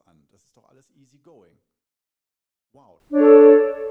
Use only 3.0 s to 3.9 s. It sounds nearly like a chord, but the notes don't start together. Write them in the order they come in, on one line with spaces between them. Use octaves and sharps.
D4 C#5 A4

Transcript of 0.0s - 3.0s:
an. Das ist doch alles easy going. Wow,